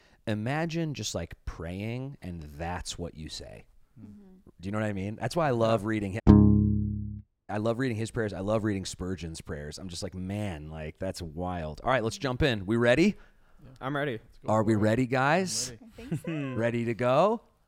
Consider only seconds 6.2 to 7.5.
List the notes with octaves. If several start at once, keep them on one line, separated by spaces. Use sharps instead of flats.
C#2 G#2